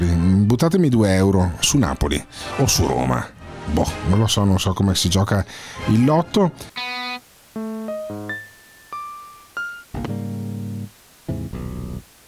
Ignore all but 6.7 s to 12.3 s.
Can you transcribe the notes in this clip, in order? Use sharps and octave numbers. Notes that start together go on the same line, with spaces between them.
B3
A3
D#5
G#2
A6
D6
F6
G1 C2 A#3
G#2 C#3 G3 A#3
D#2 G#2 C3 E3
D#1 B1